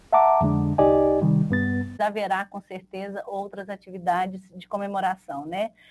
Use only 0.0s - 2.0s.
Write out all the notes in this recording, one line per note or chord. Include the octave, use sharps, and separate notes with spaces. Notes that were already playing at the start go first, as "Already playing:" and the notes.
E5 F#5 A5 A#5 D6
F2 D3 G#3 D4
C2 D#4 G4 D5 D#5 G#5
C3 D#3 G3
G2 B3 A6